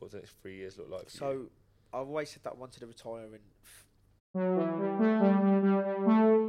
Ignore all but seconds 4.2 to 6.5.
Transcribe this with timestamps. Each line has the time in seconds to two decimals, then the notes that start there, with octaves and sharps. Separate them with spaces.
4.34 F#3
4.56 E3
4.78 G3
4.99 A3
5.20 G3
5.42 G3
5.62 G3
5.84 G3
6.06 A3